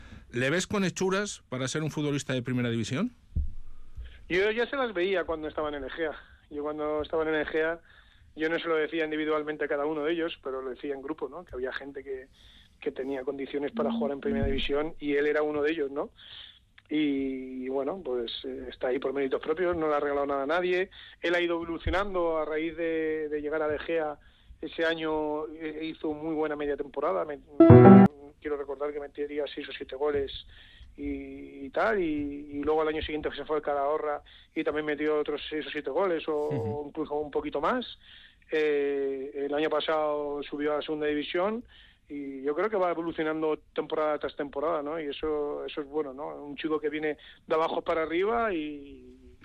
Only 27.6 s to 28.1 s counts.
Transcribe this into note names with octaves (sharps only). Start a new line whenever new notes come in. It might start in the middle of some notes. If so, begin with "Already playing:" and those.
Already playing: E4
B2
G3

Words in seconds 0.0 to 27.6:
¿Le ves con hechuras para ser un futbolista de Primera División? Yo ya se las veía cuando estaba en Egea. Yo cuando estaba en Egea, yo no se lo decía individualmente a cada uno de ellos, pero lo decía en grupo, ¿no? Que había gente que que tenía condiciones para jugar en primera división y él era uno de ellos, ¿no? Y bueno, pues eh, está ahí por méritos propios, no le ha regalado nada a nadie. Él ha ido evolucionando a raíz de, llegar a De Gea. Ese año eh, hizo muy buena media temporada.